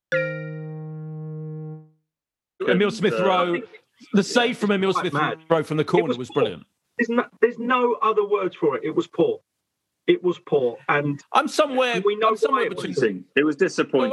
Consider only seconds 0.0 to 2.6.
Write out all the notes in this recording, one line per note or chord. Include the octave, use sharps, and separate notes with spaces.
D#3 C5 F6 A#6 D7